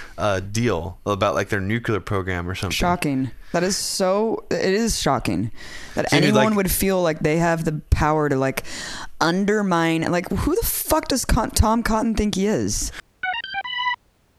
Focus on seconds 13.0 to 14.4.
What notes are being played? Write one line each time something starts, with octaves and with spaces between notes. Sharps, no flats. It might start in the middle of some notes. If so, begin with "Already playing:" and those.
F#5
A#5
G6
G5
B5